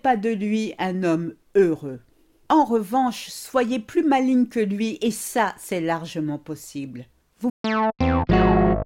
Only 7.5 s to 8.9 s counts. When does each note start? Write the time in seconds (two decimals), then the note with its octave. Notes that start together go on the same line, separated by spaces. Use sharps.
7.64 A3
8.00 E2 C4
8.29 G#1 F3 G#3 F#4